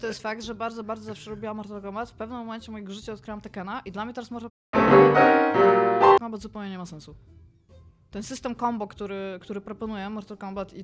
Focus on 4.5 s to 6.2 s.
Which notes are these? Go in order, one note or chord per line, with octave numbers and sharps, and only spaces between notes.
B1 A3 C#4
D3 G3 A#3 B3 G#4 C#5
C4 C#4 D#4 A#4 D#5 F#5
A#2 F#3 G3 F4
G4 B4 A5 A#5 C6 C#6